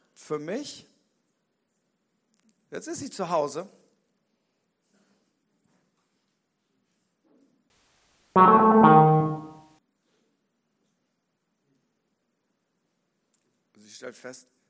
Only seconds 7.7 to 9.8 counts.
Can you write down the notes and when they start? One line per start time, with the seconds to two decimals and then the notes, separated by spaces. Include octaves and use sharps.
8.36 F#3
8.48 A3
8.60 A3
8.72 A3
8.83 D#3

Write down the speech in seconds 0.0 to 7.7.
für mich, jetzt ist sie zu Hause.